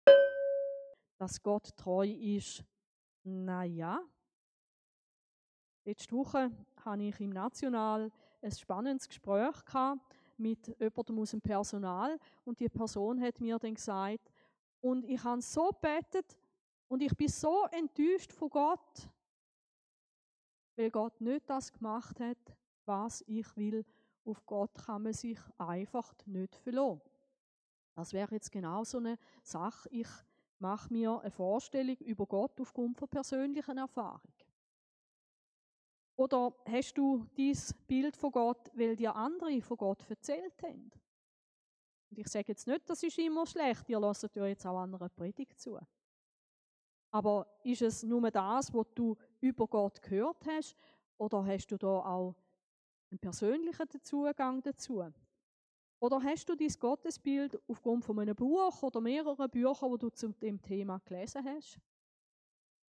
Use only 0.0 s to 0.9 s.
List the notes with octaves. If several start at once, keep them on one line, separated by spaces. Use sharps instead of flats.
C#5